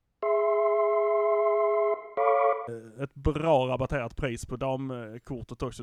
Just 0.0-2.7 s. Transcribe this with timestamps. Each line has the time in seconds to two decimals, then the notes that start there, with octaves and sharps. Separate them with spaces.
0.23 G#4 E5 C6
2.17 A4 C#5 F5 B5 C#6 D6